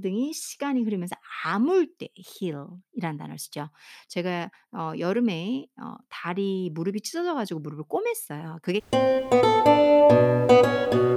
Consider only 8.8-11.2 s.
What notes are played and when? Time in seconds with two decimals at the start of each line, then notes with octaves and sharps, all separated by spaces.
8.93 C4
9.32 B3
9.43 A4
9.66 D4
10.10 B2
10.49 B3
10.63 C#4
10.92 B2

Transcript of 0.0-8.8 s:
등이 시간이 흐르면서 아물 때 heal이라는 단어를 쓰죠. 제가 어 여름에 어 다리 무릎이 찢어져 가지고 무릎을 꼬맸어요. 그게